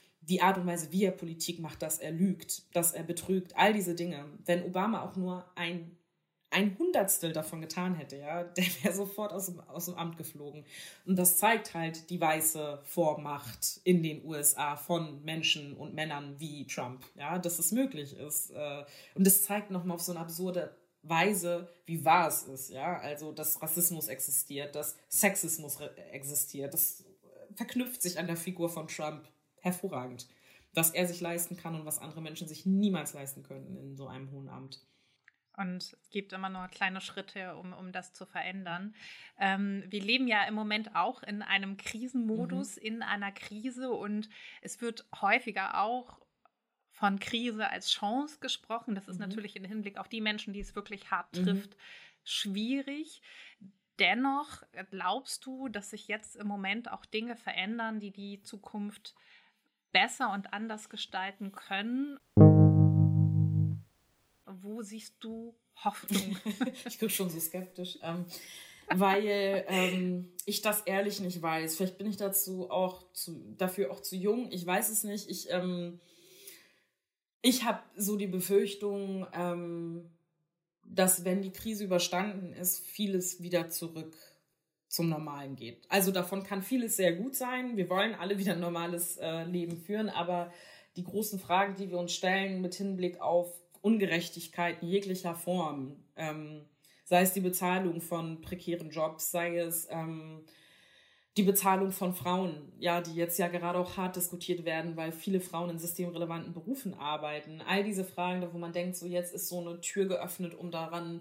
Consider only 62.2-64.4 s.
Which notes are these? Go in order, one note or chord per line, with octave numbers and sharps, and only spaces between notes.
G#2 D#3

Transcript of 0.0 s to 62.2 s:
die Art und Weise, wie er Politik macht, dass er lügt, dass er betrügt, all diese Dinge. Wenn Obama auch nur ein ein Hundertstel davon getan hätte, ja, der wäre sofort aus dem, aus dem Amt geflogen. Und das zeigt halt die weiße Vormacht in den USA von Menschen und Männern wie Trump, ja, dass es möglich ist. Äh, und das zeigt nochmal auf so eine absurde Weise, wie wahr es ist, ja, also dass Rassismus existiert, dass Sexismus existiert, das verknüpft sich an der Figur von Trump hervorragend. Was er sich leisten kann und was andere Menschen sich niemals leisten können in so einem hohen Amt. Und es gibt immer nur kleine Schritte, um, um das zu verändern. Ähm, wir leben ja im Moment auch in einem Krisenmodus, mhm. in einer Krise und es wird häufiger auch von Krise als Chance gesprochen. Das ist mhm. natürlich im Hinblick auf die Menschen, die es wirklich hart mhm. trifft, mhm. schwierig. Dennoch glaubst du, dass sich jetzt im Moment auch Dinge verändern, die die Zukunft besser und anders gestalten können?